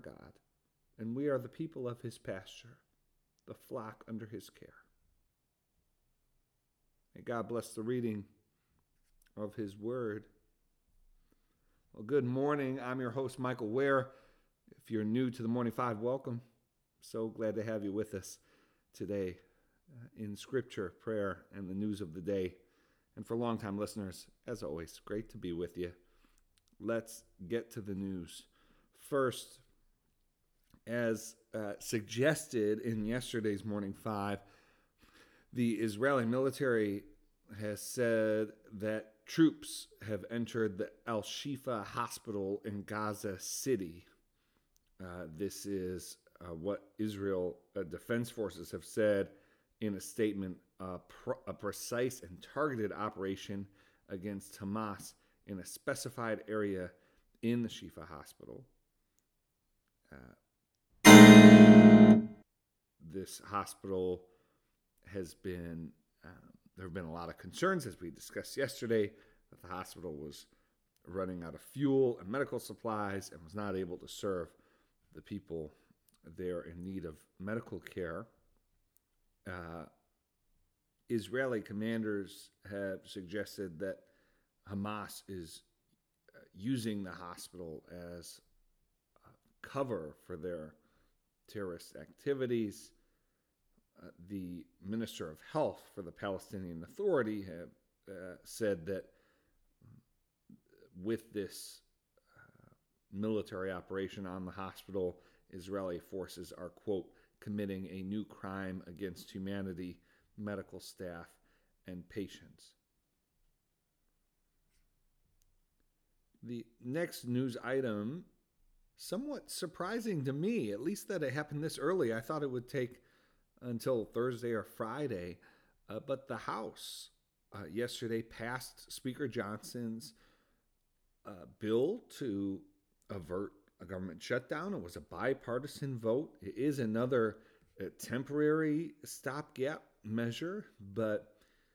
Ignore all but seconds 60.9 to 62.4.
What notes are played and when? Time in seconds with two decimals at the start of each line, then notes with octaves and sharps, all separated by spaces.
61.05 A#1 G#3 A3 D#4 A#5 C6